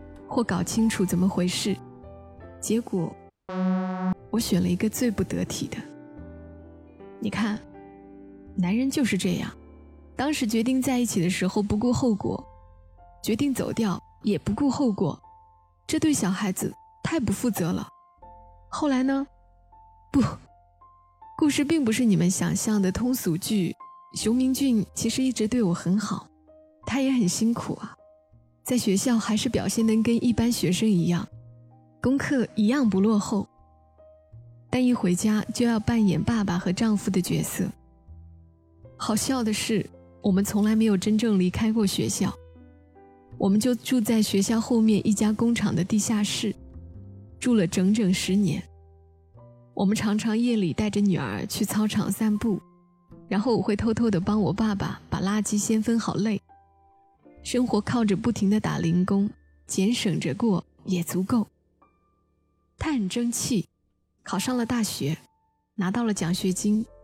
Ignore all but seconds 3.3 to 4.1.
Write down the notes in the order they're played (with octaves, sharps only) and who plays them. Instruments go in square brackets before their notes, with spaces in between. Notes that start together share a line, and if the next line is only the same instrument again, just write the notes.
[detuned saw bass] F#3